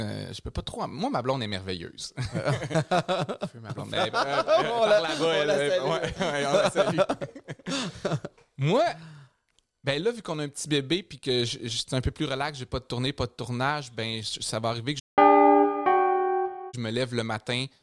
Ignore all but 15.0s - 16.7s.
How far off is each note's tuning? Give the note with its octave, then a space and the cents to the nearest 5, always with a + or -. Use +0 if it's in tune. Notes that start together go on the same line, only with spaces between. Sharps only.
D4 +0 G#4 -45 G5 +0
F#4 +0 G5 -5